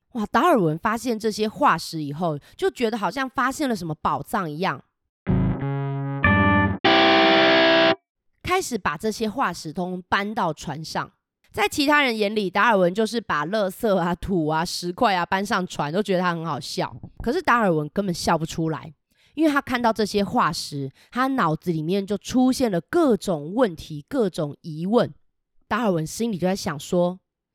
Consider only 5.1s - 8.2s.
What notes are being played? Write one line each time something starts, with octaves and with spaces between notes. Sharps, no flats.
G#1 C3 F#3
C#3
F2 G#2 G3 D4 D5
E4 G4